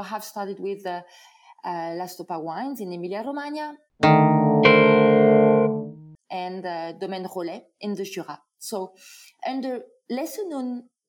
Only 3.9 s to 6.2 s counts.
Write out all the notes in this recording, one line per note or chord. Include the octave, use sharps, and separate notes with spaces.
D3 D#3 A3
A#4 C5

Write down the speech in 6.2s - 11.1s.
and uh, Domaine Rolet in the Jura. So under lesser known